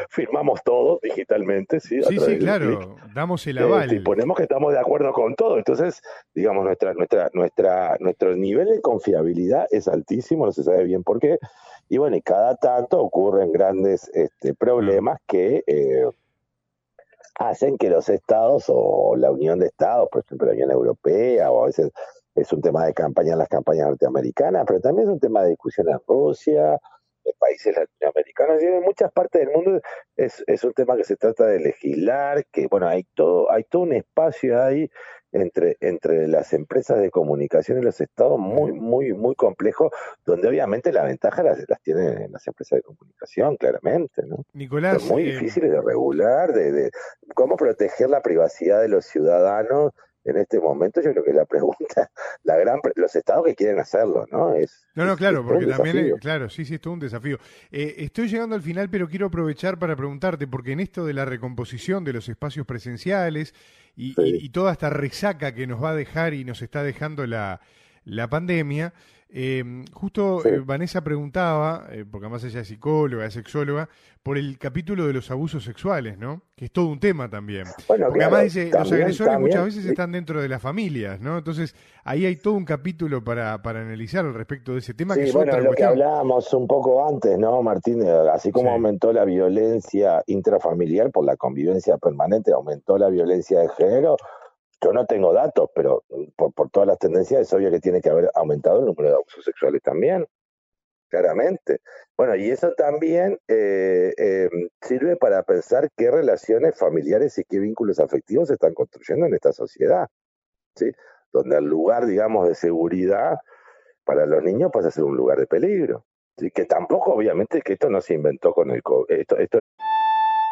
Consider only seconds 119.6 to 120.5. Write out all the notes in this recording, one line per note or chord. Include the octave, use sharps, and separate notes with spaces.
A5